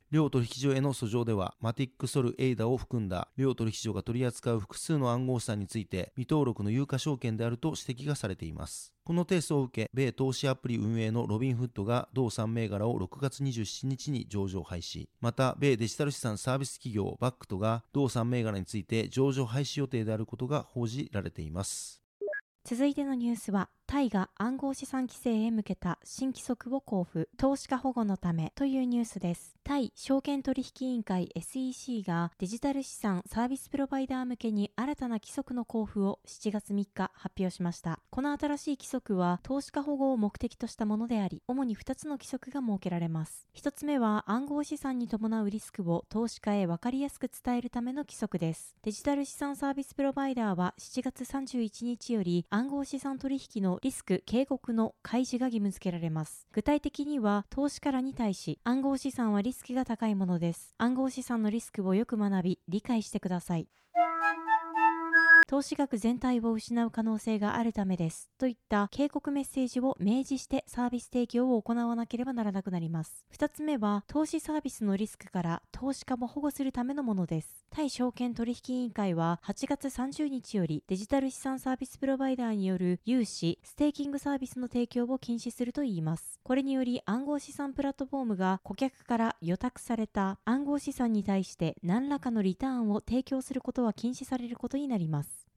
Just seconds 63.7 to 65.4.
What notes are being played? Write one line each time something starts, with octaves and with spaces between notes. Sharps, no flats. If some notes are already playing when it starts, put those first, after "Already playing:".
E4 F5
G#5
E4
A5
E4 A5
E4 G#6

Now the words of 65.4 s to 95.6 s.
投資額全体を失う可能性があるためです。といった警告メッセージを明示してサービス提供を行わなければならなくなります。二つ目は、投資サービスのリスクから投資家も保護するためのものです。対証券取引委員会は8月30日よりデジタル資産サービスプロバイダーによる融資、ステーキングサービスの提供を禁禁止すると言います。これにより暗号資産プラットフォームが顧客から予託された暗号資産に対して何らかのリターンを提供することは禁止されることになります。